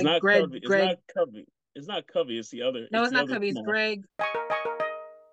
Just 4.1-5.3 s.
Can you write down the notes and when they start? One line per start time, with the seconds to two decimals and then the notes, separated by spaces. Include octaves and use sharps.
4.19 D#5 G#5 C#6
4.35 A#4
4.50 D#5 G#5 C#6
4.65 A#4
4.80 D#5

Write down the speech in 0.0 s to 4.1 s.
It's not Greg. Covey. It's Greg. not Covey. It's not Covey. It's the other. No, it's, it's not Covey. It's Greg.